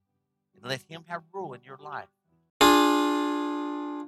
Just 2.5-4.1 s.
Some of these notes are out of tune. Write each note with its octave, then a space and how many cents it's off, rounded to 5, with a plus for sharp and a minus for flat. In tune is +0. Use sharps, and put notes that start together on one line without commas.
D4 +0 F4 +15 G#4 -10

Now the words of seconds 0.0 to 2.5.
and let Him have rule in your life,